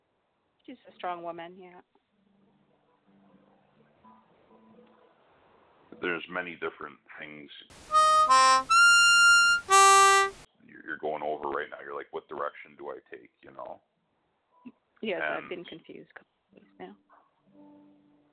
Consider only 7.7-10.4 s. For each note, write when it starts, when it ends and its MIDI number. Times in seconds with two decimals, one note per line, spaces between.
7.92 8.23 75
8.29 8.55 60
8.71 9.54 89
9.71 10.23 67